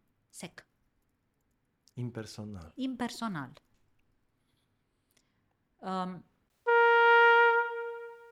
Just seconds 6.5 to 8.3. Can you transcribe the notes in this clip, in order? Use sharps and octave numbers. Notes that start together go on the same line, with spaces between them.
A#4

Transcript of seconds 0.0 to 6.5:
sec. Impersonal. Impersonal. Um,